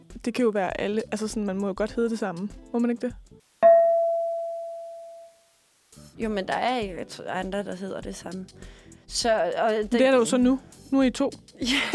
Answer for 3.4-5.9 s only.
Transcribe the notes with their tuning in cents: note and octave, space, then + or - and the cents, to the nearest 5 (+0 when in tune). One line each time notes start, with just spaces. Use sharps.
E5 +30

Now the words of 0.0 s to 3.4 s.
det kan jo være alle. Altså sådan, man må jo godt hedde det samme. Må man ikke det?